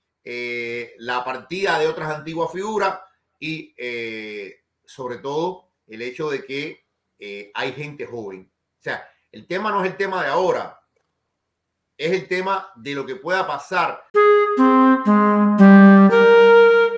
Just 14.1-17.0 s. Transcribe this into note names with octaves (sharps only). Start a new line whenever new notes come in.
G#4
C4
G#3
G3
A#4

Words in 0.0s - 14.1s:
eh, la partida de otras antiguas figuras y eh, sobre todo el hecho de que eh, hay gente joven. O sea, el tema no es el tema de ahora, es el tema de lo que pueda pasar.